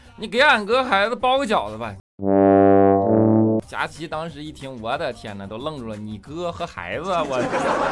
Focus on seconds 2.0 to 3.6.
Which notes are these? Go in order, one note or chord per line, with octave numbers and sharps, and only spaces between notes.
G2
A2